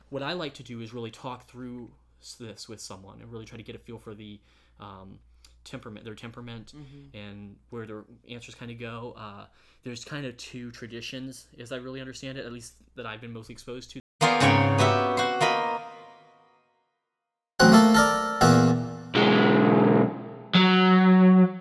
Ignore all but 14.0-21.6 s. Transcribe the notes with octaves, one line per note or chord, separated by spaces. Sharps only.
A#3 B3 F4 G#4 C5 D5
G#2 C#3 C4 C#5 G5 B5
B3 F#4 G4 E5
F#4 C5
A#3 F4 D#5 B5
A1 F#3 C4 F#5
A3 A#3 E4 A4
A4 A#4 D5
E2 A#2 B3 E4
B1 G#3
F#3